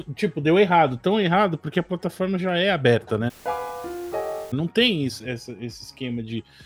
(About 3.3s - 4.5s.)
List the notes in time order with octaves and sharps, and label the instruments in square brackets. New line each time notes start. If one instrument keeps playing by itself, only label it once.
[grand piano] B4 F5 F#5 G#5 B5 D6
F4
G4 A4 C#5 D#5 F#5 G#5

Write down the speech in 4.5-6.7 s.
Não tem isso, esse, esse esquema de